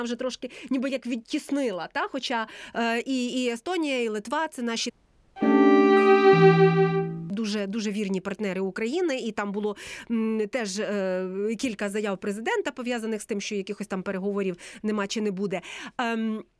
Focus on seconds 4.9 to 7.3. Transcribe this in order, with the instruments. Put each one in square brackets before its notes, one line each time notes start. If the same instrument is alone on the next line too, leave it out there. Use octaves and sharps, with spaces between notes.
[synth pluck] A3 C#4 D4 [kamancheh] G4
[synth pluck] D#6
E3